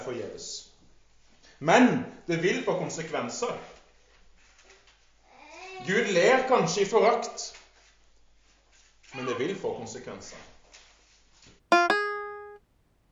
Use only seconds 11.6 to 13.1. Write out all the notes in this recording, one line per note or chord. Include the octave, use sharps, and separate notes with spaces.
F4
G#4